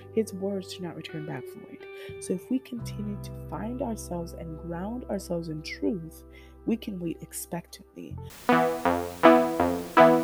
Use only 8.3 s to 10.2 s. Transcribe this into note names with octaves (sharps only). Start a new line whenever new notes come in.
E3 B3
F2
E3 B3 E4
F2
E3 B3 E4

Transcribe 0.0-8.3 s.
His words do not return back void. So if we continue to find ourselves and ground ourselves in truth, we can wait expectantly